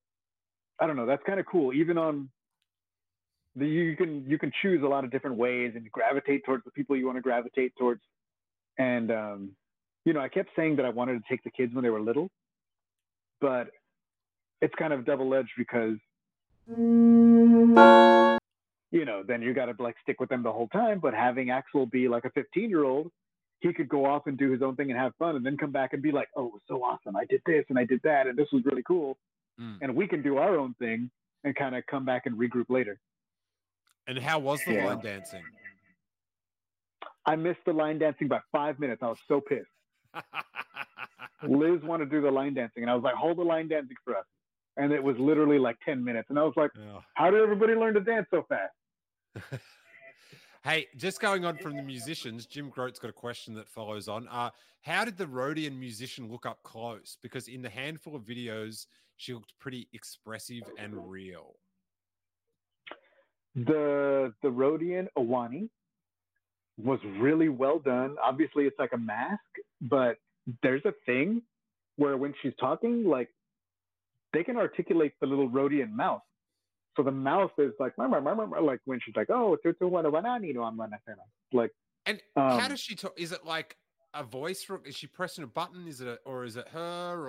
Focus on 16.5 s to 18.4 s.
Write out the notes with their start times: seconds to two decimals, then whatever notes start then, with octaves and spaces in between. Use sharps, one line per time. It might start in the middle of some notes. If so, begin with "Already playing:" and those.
16.71 A#3
17.77 F4 C#5 A5 F6 F#6